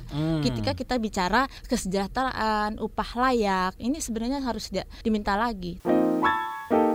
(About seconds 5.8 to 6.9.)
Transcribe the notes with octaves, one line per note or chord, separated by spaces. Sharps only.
F3 A#3 C4 D#4
A5 B5 C#6 E6 G#6 A6
A#3 D#4 G4 A4